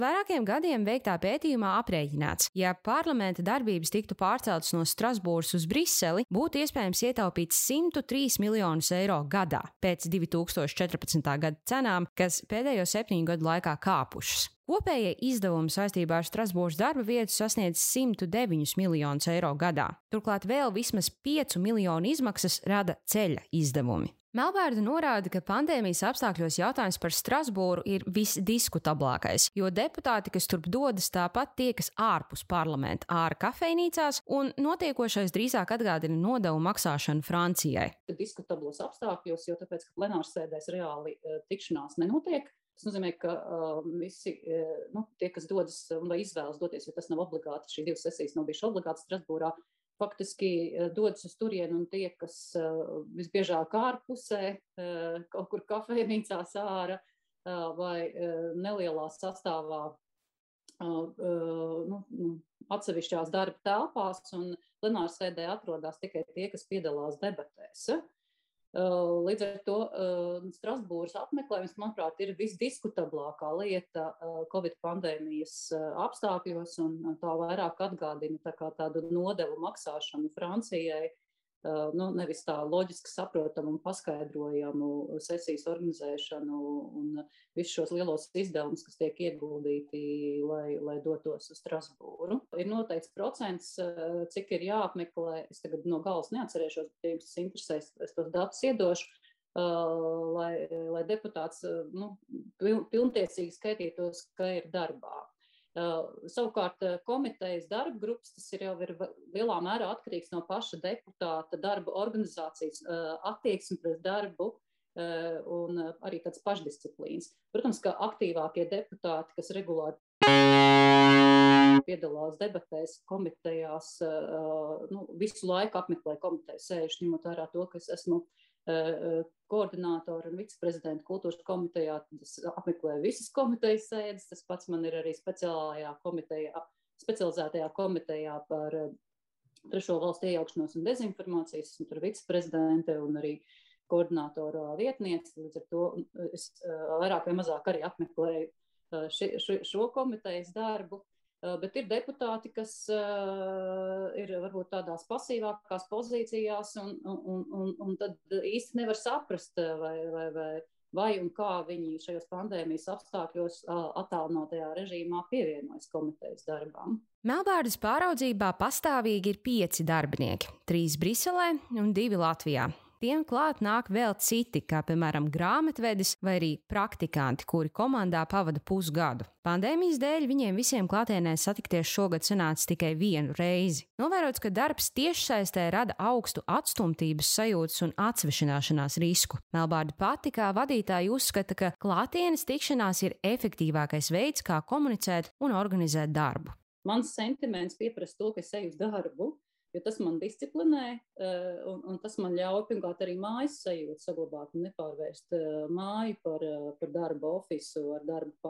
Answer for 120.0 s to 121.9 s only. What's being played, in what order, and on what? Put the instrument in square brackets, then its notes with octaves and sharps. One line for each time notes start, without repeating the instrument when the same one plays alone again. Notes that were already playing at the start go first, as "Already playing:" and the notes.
[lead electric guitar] C#4 G#4